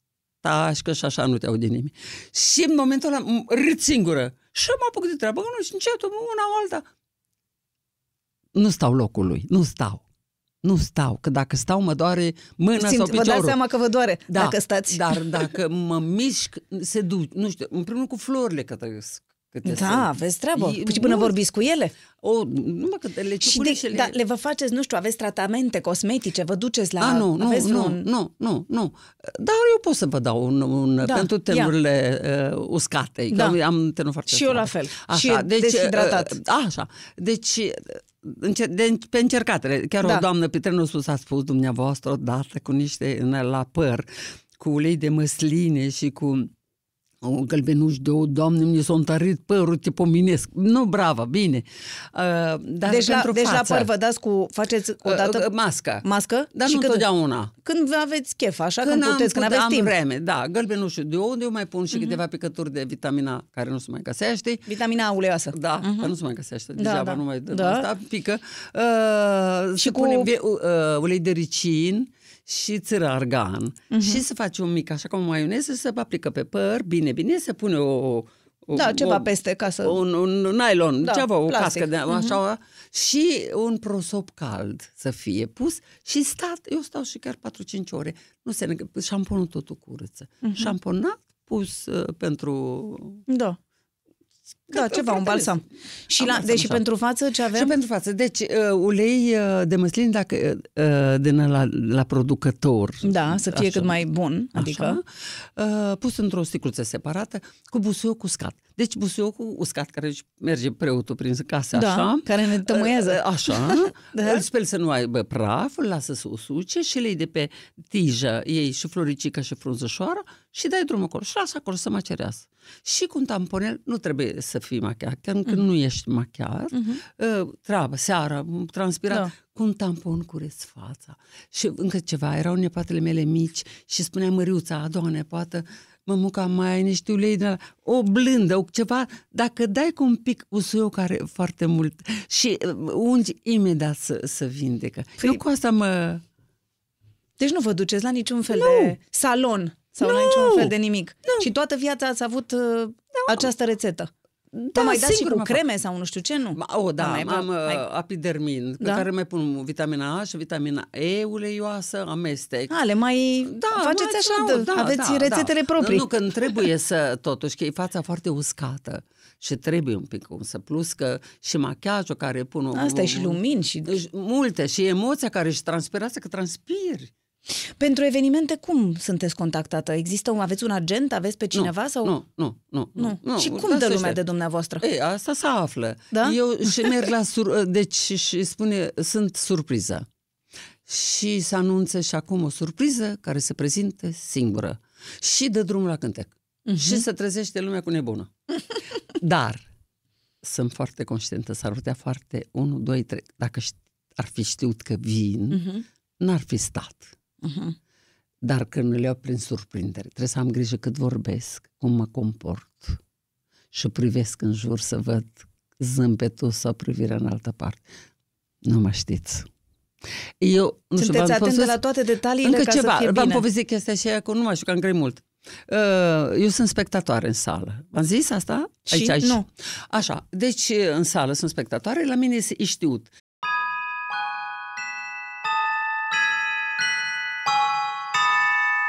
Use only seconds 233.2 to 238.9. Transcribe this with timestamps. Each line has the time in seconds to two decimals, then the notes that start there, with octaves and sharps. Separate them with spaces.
233.43 B5 D#6 G#6 D#7
234.10 G#5 C#6 F#6
234.77 F#6 B6 E7
235.44 A5 D#6 A6 E7
236.12 E6 G#6 B6 D#7 F#7
236.79 F#6 B6 F#7
237.46 G#5 C#6 E6
238.14 B5 D#6 A6 C#7 E7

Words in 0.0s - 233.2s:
Tași că și așa nu te aude nimeni. Și în momentul ăla râd singură. Și mă apuc de treabă, nu știu, încetul, una alta. Nu stau locului, nu stau. Nu stau, că dacă stau mă doare mâna Simt, sau piciorul. Vă dați seama că vă doare da, dacă stați. Dar dacă mă mișc, se duc, nu știu, în primul cu florile că trăiesc. Câte da, sunt. aveți treabă. E, până mult. vorbiți cu ele? O, numai că le și de, da, le vă faceți, nu știu, aveți tratamente cosmetice, vă duceți la... A, nu, nu, aveți nu, un... nu, nu, nu. Dar eu pot să vă dau un, un da, pentru tenurile uh, uscate. Da. Că am tenul foarte Și eu la fel. Așa, și deci, deshidratat. Uh, așa. Deci înce- de, pe încercatele. Chiar Da. o doamnă pe trenul sus a spus dumneavoastră odată cu niște în- la păr, cu ulei de măsline și cu o gălbenuș de o doamne, mi s-a întărit părul, te pominesc. Nu, bravo, bine. Uh, dar Deci, la, pentru deci la față, păr vă dați cu, faceți o dată uh, uh, mască. mască? Dar și nu când, întotdeauna. Când aveți chef, așa, când, Când am, puteți, când pute- aveți am timp. vreme, da, gălbenușul de ou, eu mai pun și câteva picături de vitamina care nu se mai găsește. Vitamina A uleoasă. Da, uh-huh. că nu se mai găsește, Da, degeaba da. nu mai dăm Da. asta, pică. Uh, Și și cu- punem vie- uh, ulei de ricin și țără argan Mhm. și să faci un mic, așa cum o maioneză, să aplică pe păr, bine, bine, să pune o... o Da, ceva o, peste ca să... Un, un nylon, Da, da, ceva, o plastic. Mhm. cască de așa, și un prosop cald să fie pus și stat, eu stau și chiar 4-5 ore, nu se negă, șamponul totul curăță. Mhm. Șamponat, pus uh, pentru Da. Da, Cred că ceva, un fratele balsam. Și, Am la, balsam deci așa. pentru față ce avem? Și pentru față. Deci, uh, ulei uh, de măslin, dacă uh, din la, la producător. Da, să fie cât mai bun, adică- Așa, uh, pus într-o sticluță separată, cu busuioc uscat. Deci busuiocul uscat, care își merge preotul prin casă, Da, așa. care ne tămâiează. uh, Așa, Da. da. îl speli să nu aibă praf, îl lasă să usuce și lei de pe tijă, ei și floricică și frunzășoară și dai drumul acolo și lasă acolo să macerească. Și cu un tamponel nu trebuie să fii machiat, chiar Mhm. când nu ești machiat, uh, treabă, seara, transpirat, Da. da. cu un tampon cureți fața. Și încă ceva, erau nepatele mele mici și spunea măriuța, a doua nepoată, mămuca mai ai niște ulei de la... o blândă, o ceva, dacă dai cu un pic usuioc care foarte mult și uh, ungi imediat să, să vindecă. Păi- Eu cu asta mă... Deci nu vă duceți la niciun fel Nu. de salon sau la Nu. niciun fel de nimic. Și toată viața ați avut uh, această rețetă. Da, mai dați și singur cu mă fac. creme sau nu știu ce, nu? Ma- O, da, mai, mai, am mai, mai... apidermin, pe Da? care mai pun vitamina A și vitamina E uleioasă, amestec. A, le mai Da, faceți mai așa, da, de, aveți da, rețetele da. proprii. Nu, nu, când trebuie să, totuși, că e fața foarte uscată și trebuie un pic să plus că și machiajul care pun... o- Asta e și lumini și... și Multe și emoția care își transpirează, că transpiri. Pentru evenimente, cum sunteți contactată? Există un, aveți un agent, aveți pe cineva? nu, sau... Nu, nu, nu. Nu. nu și nu, cum dă asta lumea este. de dumneavoastră? Ei, asta se află. Da? Eu și merg la sur... Deci și spune, sunt surpriză. Și se anunță și acum o surpriză care se prezintă singură. Și dă drumul la cântec. Mhm. Uh-huh. Și se trezește lumea cu nebună. Dar sunt foarte conștientă, s-ar putea foarte 1, 2, 3. Dacă ști- ar fi știut că vin, uh-huh. n-ar fi stat. Mhm. Dar când le iau prin surprindere, trebuie să am grijă cât vorbesc, cum mă comport și privesc în jur să văd zâmbetul sau privirea în altă parte. Nu mă știți. Eu, nu știu, Sunteți v-am atentă povestit- la toate detaliile Încă ca să ceva, fie v-am bine. povestit chestia și aia, că nu mai știu, că am grei mult. Uh, Eu sunt spectatoare în sală. V-am zis asta? Și? Nu. Așa, deci în sală sunt spectatoare, la mine e știut.